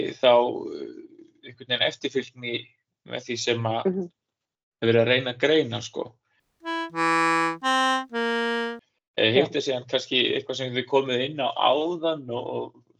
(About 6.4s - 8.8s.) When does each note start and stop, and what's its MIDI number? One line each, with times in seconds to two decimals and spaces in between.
6.63 6.84 64
6.92 7.51 52
7.64 7.99 60
8.12 8.76 58